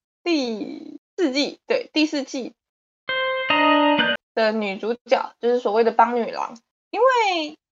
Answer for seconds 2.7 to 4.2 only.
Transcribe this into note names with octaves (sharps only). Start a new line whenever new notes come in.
C5
D4 D#5 A#5
A#3 B4 D5 F#6 G6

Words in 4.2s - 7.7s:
的女主角就是所谓的帮女郎，因为